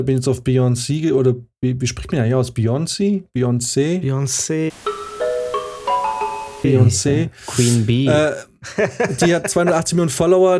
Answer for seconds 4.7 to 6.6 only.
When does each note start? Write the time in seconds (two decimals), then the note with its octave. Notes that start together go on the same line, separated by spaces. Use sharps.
4.86 G#4 E6
5.20 B4 D#5
5.54 G#4 C#6
5.87 C#5 F#5 B5
6.04 A5
6.21 G#4 A5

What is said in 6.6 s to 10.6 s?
Beyoncé. Queen Bee. Äh, die hat 280 Millionen Follower.